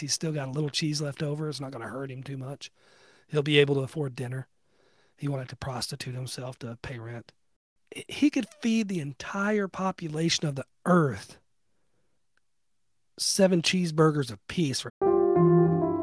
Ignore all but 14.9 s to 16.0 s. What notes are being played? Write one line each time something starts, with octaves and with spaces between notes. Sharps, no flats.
G4
G3 F4
E3 F4
G4
G2 F4
E4